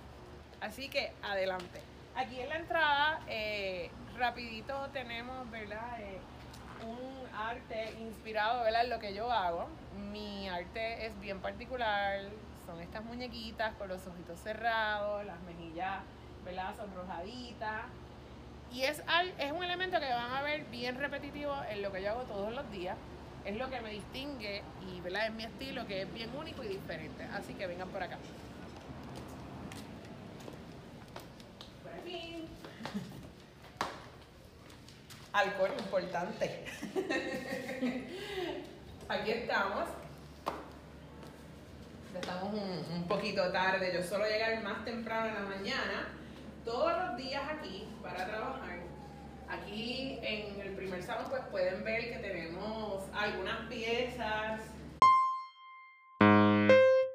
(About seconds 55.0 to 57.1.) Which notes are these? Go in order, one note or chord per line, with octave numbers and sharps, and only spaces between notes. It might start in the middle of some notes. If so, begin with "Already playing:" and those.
C6
G#2
C5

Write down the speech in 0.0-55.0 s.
así que adelante. Aquí en la entrada, eh, rapidito tenemos, ¿verdad? Eh, un arte inspirado, ¿verdad? En lo que yo hago. Mi arte es bien particular, son estas muñequitas con los ojitos cerrados, las mejillas ¿verdad? Sonrojadita. Y es, es un elemento que van a ver bien repetitivo en lo que yo hago todos los días. Es lo que me distingue y ¿verdad? es mi estilo que es bien único y diferente. Así que vengan por acá. Por aquí. Alcohol importante. aquí estamos. Estamos un, un poquito tarde. Yo suelo llegar más temprano en la mañana todos los días aquí para trabajar. Aquí en el primer salón pues pueden ver que tenemos algunas piezas,